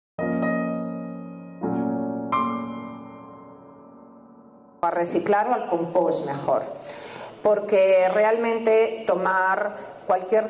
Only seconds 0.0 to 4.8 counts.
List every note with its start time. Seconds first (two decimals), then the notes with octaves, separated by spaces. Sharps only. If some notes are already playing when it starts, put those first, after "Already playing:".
0.18 F3 A#3 C#4 F4 D#5
0.42 D#5
1.61 A#2 F#3 A3 C#4 F4
2.32 C6 D6